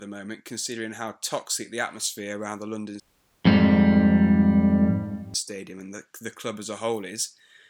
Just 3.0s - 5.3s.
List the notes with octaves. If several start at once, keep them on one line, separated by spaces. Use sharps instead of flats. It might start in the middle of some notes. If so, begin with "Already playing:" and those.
F2 G#2 G3